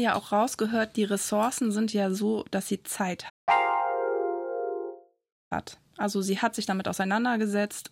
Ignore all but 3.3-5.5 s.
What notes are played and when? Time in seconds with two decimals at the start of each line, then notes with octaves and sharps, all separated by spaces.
3.48 F4 G4 G#4 A#4 C5 F5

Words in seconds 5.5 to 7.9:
hat. Also sie hat sich damit auseinandergesetzt